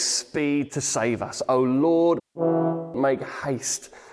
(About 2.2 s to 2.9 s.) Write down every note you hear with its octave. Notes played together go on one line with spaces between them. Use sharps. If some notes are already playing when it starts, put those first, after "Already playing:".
F#2 C#3 E3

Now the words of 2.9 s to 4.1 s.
make haste